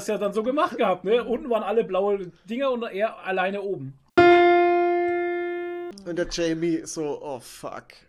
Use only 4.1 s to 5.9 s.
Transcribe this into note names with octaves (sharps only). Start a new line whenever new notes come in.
F4